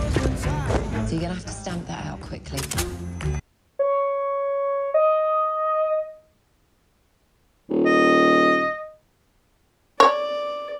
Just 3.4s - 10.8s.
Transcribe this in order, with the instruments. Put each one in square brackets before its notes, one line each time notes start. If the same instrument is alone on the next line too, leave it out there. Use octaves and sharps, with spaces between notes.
[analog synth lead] C#5
D#5
[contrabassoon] D#1
[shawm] D#5
[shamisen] C#5 [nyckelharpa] D5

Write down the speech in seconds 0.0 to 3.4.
So you're gonna have to stamp that out quickly.